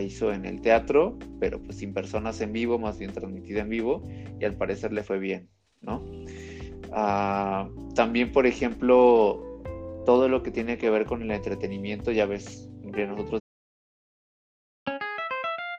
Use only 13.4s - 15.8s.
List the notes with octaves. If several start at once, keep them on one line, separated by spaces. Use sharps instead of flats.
C#4
G#4
E5
C5
E5
F5